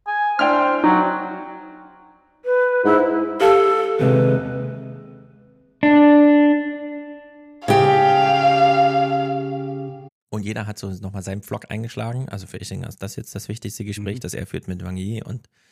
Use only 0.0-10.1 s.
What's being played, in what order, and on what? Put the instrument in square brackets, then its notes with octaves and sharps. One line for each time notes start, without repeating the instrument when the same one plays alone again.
[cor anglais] G#5
[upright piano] D4 E4 G5 [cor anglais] C5 [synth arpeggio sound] F6
[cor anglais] F#3 [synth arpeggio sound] D#4
[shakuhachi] B4
[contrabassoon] G#2 [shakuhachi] E4
[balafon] G4 F5 A5 [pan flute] A4
[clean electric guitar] D#2 C3 G#3 [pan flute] B4
[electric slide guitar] D4
[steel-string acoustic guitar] C#3 G4 [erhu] F5